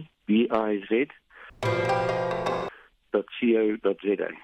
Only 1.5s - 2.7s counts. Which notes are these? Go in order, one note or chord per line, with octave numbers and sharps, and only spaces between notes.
B2 F3 G3
F#3 G4
D#5 F5
A3
G3 B3 C5